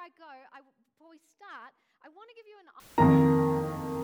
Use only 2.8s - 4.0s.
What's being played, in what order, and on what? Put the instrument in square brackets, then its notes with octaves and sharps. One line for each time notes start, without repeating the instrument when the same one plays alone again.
[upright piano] F2 D#3 A#3 A#5